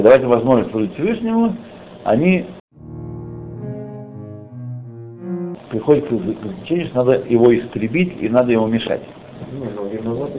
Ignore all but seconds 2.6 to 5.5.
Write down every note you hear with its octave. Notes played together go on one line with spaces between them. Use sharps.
A#1 D#2
C3 G#3
G#2
B2
A#2
F3 F#3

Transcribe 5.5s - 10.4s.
приходят к заключению, что надо его истребить и надо ему мешать. Не, ну виноваты